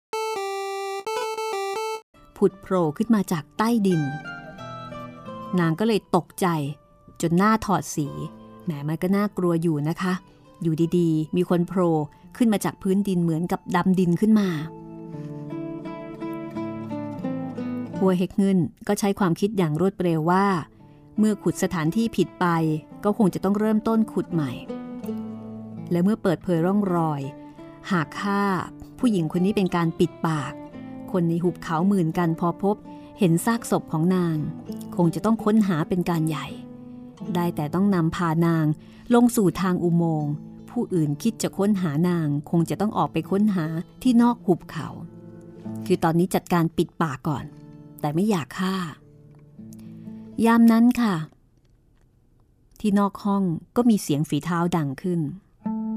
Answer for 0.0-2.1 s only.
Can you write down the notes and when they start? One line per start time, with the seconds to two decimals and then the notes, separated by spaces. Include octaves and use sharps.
0.13 A4
0.36 G4
1.07 A4
1.17 B4
1.22 A4
1.38 A4
1.53 G4
1.76 A4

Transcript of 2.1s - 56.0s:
ผุดโผล่ขึ้นมาจากใต้ดินนางก็เลยตกใจจนหน้าถอดสีแหมมันก็น่ากลัวอยู่นะคะอยู่ดีๆ มีคนโผล่ขึ้นมาจากพื้นดินเหมือนกับดำดินขึ้นมาหัวเฮกเงินก็ใช้ความคิดอย่างรวดเร็วว่าเมื่อขุดสถานที่ผิดไปก็คงจะต้องเริ่มต้นขุดใหม่และเมื่อเปิดเผยร่องรอยหากฆ่าผู้หญิงคนนี้เป็นการปิดปากคนในหุบเขาหมื่นกันพอพบเห็นซากศพของนางคงจะต้องค้นหาเป็นการใหญ่ได้แต่ต้องนำพานางลงสู่ทางอุโมงค์ผู้อื่นคิดจะค้นหานาง คงจะต้องออกไปค้นหาที่นอกหุบเขาคือตอนนี้จัดการปิดปากก่อนแต่ไม่อยากฆ่ายามนั้นค่ะที่นอกห้องก็มีเสียงฝีเท้าดังขึ้น